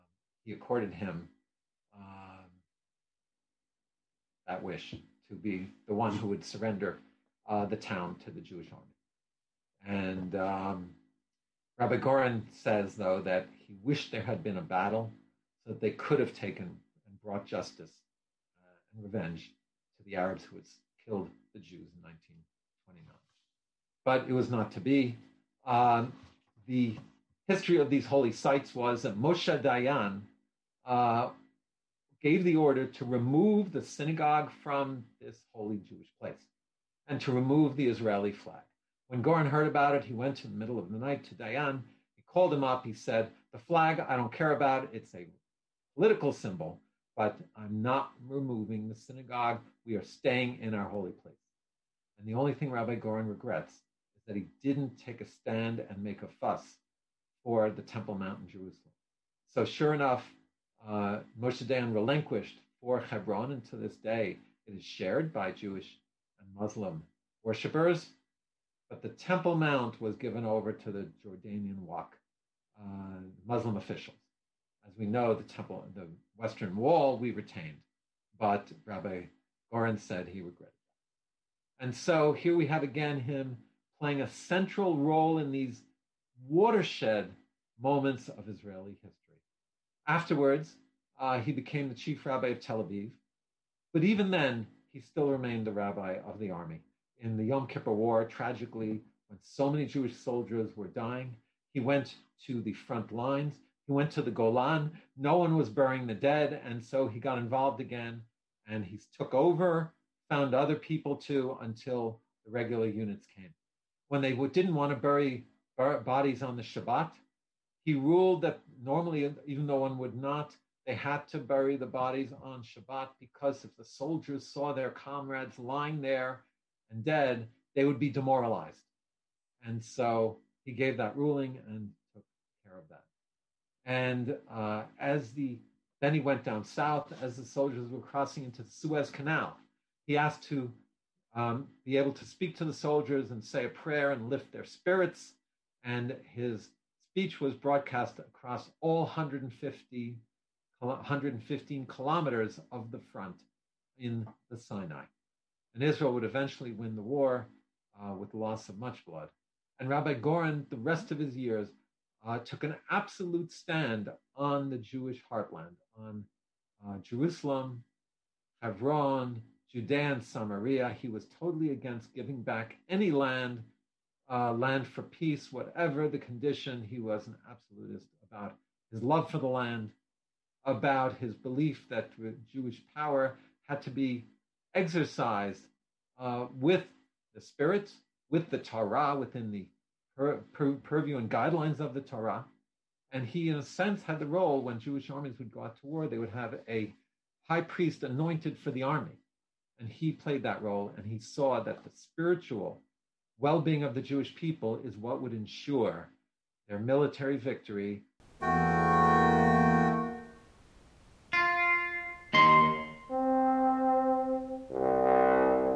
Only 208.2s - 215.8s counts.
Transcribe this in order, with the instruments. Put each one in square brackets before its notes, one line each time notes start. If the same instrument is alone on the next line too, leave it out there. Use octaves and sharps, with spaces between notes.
[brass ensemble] E2 A#3 [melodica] A3 F#4 G5
[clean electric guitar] F4
D#2 D#4 C6
[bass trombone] C4
C2